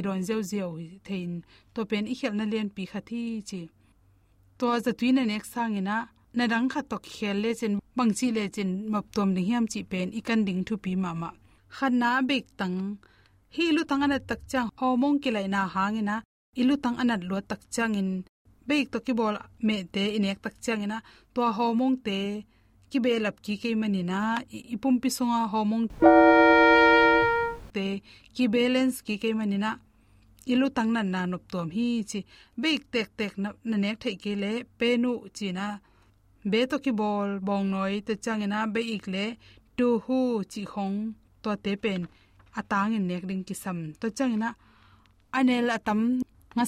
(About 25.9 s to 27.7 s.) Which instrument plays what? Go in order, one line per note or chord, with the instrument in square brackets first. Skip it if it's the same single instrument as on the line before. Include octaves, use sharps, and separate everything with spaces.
[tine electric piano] E4 D5 F#5 [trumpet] A#4